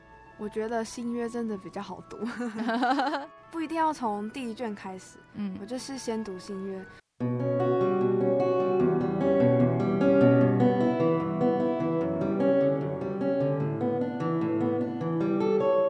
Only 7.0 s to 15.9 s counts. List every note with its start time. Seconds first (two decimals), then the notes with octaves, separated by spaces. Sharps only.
7.20 B2
7.40 C#4
7.60 F#4
7.81 G3
8.01 B2
8.21 C#4
8.40 F#4
8.60 G3
8.80 E2
9.01 G3
9.21 C#4
9.40 B2
9.60 E2
9.80 G3
10.01 C#4
10.21 B2
10.41 G2
10.60 B3
10.80 E4
11.00 E3
11.20 G2
11.41 B3
11.60 E4
11.80 E3
12.01 F#2
12.21 G3
12.40 C#4
12.61 D3
12.81 F#2
13.01 G3
13.21 C#4
13.40 D3
13.60 A2
13.81 B3
14.01 D4
14.20 E3
14.41 A2
14.61 B3
14.81 D4
15.01 E3
15.20 G3
15.40 A4
15.60 C#5